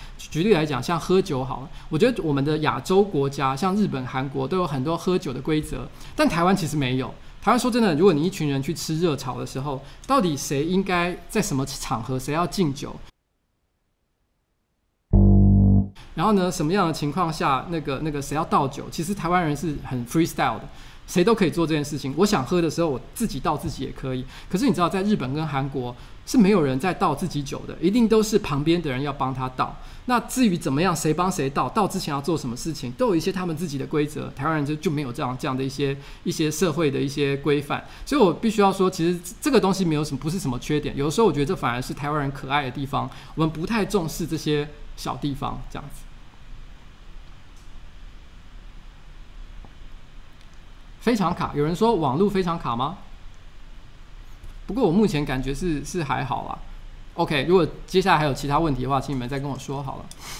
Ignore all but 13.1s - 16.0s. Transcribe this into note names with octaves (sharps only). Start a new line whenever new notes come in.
G1